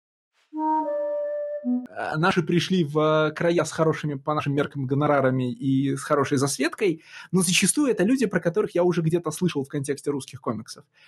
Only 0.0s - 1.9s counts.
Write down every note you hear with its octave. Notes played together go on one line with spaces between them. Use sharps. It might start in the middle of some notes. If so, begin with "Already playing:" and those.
D#4
D5
B3